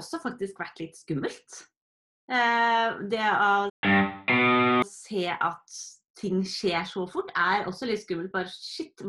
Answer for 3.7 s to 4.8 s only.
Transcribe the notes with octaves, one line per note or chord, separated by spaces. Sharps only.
G2
B2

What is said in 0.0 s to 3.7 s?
også faktisk vært litt skummelt. Eh, det å